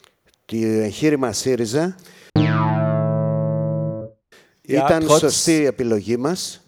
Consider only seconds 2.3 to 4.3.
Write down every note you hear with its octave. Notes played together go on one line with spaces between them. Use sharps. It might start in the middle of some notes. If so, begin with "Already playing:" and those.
A2 D#3